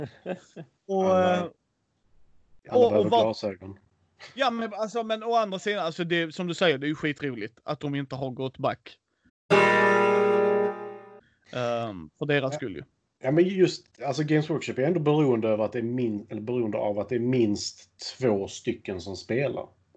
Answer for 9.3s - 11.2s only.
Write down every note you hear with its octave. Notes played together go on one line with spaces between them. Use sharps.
A#2 G3 G#3